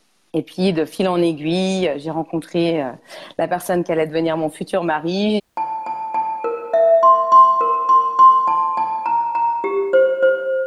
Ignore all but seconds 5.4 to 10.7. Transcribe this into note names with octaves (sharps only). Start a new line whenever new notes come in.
A5
A5
A5
A#4
E5
C6
C6
A#4
C6
C6
A5
A5
A#5
A#5
G4
C5
C5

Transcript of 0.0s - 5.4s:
Et puis de fil en aiguille, j'ai rencontré la personne qui allait devenir mon futur mari.